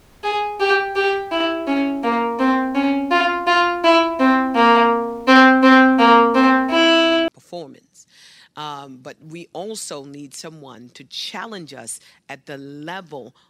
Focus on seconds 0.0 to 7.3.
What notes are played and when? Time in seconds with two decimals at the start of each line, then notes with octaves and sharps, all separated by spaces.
0.24 G#4
0.60 G4
0.96 G4
1.32 E4
1.67 C#4
2.03 A#3
2.39 C4
2.75 C#4
3.11 F4
3.47 F4
3.84 E4
4.20 C4
4.55 A#3
5.27 C4
5.63 C4
5.99 A#3
6.35 C4
6.70 E4